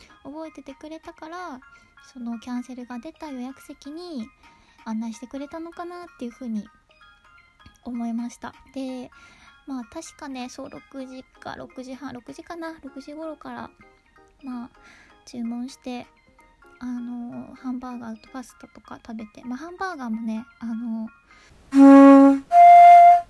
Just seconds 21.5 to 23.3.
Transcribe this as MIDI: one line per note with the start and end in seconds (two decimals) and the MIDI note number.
21.74 22.26 61
22.52 23.10 77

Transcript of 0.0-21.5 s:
覚えててくれたからそのキャンセルが出た予約席に案内してくれたのかなっていうふうに思いました。で まあ確かねそう6時か6時半6時かな6時頃から まあ注文してあのハンバーガーとパスタとか食べて、まあ、ハンバーガーもねあの、ま